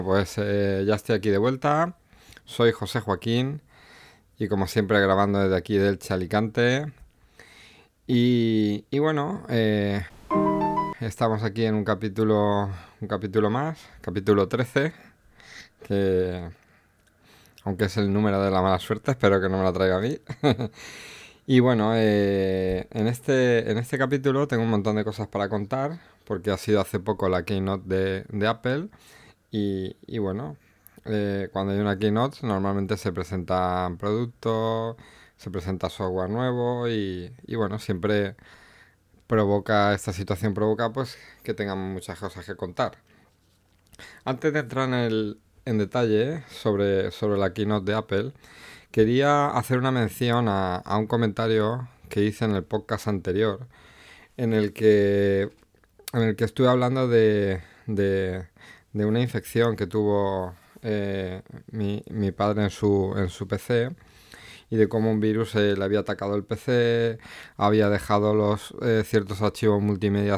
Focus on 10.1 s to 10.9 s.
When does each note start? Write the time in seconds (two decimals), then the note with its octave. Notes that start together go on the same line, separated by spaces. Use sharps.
10.31 D#3 G3 D#4 C6
10.46 B5
10.61 A5
10.76 B5